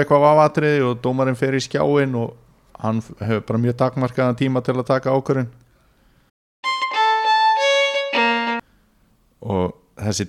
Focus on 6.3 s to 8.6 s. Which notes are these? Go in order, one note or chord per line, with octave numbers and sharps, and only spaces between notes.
C6
A4
A5
C#5
A#3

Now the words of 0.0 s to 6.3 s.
eitthvað vafatriði og dómarinn fer í skjáin og hann hefur bara mjög takmarkaðan tíma til að taka ákvörðin